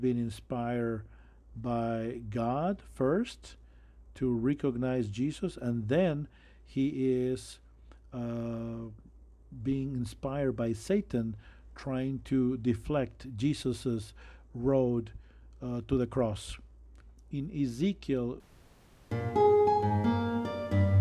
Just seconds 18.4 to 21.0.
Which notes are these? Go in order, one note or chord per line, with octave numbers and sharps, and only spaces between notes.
A#2
G#4
G#5
G#2
A#3
D5
G2